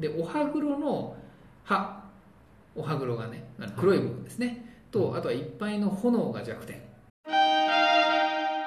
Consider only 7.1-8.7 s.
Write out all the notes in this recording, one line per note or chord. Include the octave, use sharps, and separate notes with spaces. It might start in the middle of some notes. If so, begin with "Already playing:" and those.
D#4 G5
F5
G5